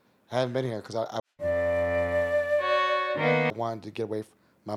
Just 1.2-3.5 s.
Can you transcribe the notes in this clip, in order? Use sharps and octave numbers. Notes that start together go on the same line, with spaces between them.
F2 D5
F#4 C#5
D#3 A#3 B3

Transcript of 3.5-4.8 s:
wanted to get away from my